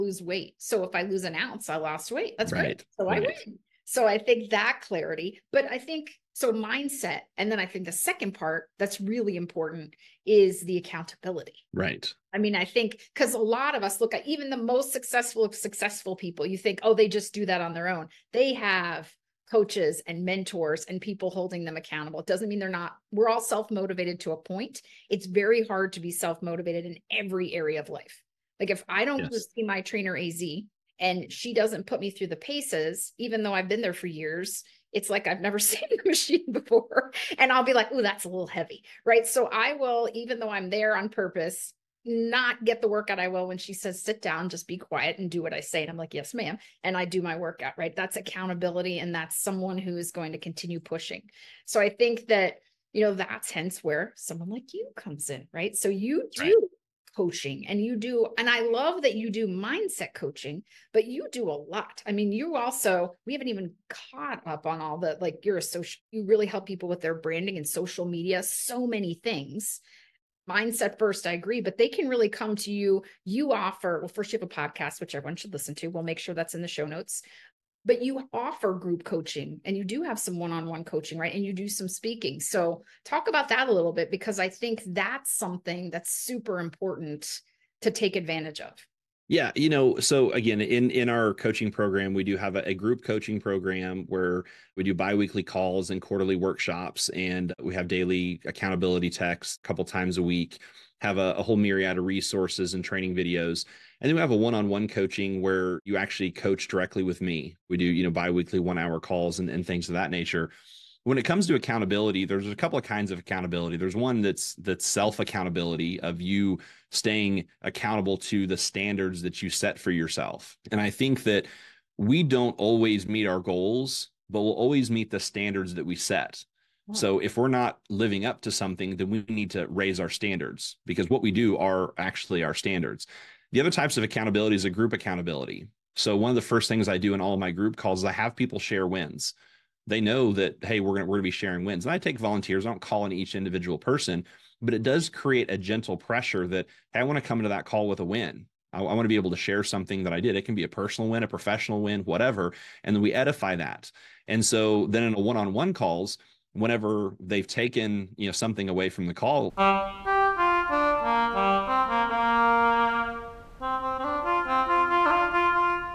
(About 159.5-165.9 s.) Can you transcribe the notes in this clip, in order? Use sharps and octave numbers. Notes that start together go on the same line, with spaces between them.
G3
G4
F4
D4
A#3
G3
C4
A#3
A#3
C4
C4
C4
D4
F4
C4
F4
F4
D4
F4
F4
F4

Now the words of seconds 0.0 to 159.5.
lose weight. So if I lose an ounce, I lost weight. That's right. great. So right. I win. So I think that clarity, but I think so mindset. And then I think the second part that's really important is the accountability. Right. I mean, I think because a lot of us look at even the most successful of successful people, you think, oh, they just do that on their own. They have coaches and mentors and people holding them accountable. It doesn't mean they're not, we're all self motivated to a point. It's very hard to be self motivated in every area of life. Like if I don't yes. see my trainer AZ and she doesn't put me through the paces, even though I've been there for years, it's like I've never seen the machine before. And I'll be like, oh, that's a little heavy. Right. So I will, even though I'm there on purpose, not get the workout I will when she says, sit down, just be quiet and do what I say. And I'm like, yes, ma'am. And I do my workout, right? That's accountability. And that's someone who is going to continue pushing. So I think that, you know, that's hence where someone like you comes in, right? So you do right. Coaching and you do, and I love that you do mindset coaching, but you do a lot. I mean, you also, we haven't even caught up on all the, like, you're a social, you really help people with their branding and social media, so many things mindset first, I agree, but they can really come to you. You offer, well, first you have a podcast, which everyone should listen to. We'll make sure that's in the show notes. But you offer group coaching and you do have some one on one coaching, right? And you do some speaking. So talk about that a little bit because I think that's something that's super important to take advantage of. Yeah, you know, so again, in in our coaching program, we do have a, a, group coaching program where we do biweekly calls and quarterly workshops, and we have daily accountability texts a couple times a week. Have a, a whole myriad of resources and training videos, and then we have a one-on-one coaching where you actually coach directly with me. We do, you know, biweekly one-hour calls and, and things of that nature. When it comes to accountability there's a couple of kinds of accountability. There's one that's that's self accountability of you staying accountable to the standards that you set for yourself. And i think that we don't always meet our goals but we'll always meet the standards that we set so if we're not living up to something then we need to raise our standards because what we do are actually our standards. The other types of accountability is a group accountability. So one of the first things i do in all my group calls is i have people share wins. They know that hey we're gonna we're gonna be sharing wins. And i take volunteers i don't call on each individual person but it does create a gentle pressure that hey i want to come into that call with a win. I, I want to be able to share something that i did. It can be a personal win a professional win whatever. And then we edify that. And so then in a one-on-one calls whenever they've taken you know something away from the call